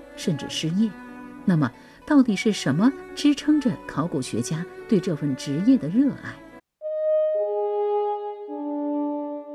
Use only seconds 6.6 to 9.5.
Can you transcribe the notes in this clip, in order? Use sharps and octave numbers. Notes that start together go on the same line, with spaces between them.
D#5
G#4
D4